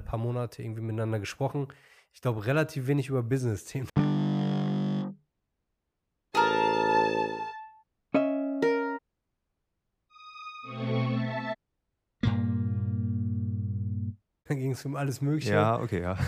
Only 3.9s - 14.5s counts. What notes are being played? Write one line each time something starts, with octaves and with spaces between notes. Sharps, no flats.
D3 G3 A#3 D4
A1 G#4 A#4 A5
C#4 D#5 E5
A#4
D#6
B2 A3 C4 C#6
E5 A5
G2 A#2 A#3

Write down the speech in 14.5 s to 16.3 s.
Da ging es um alles Mögliche. Ja, okay, ja.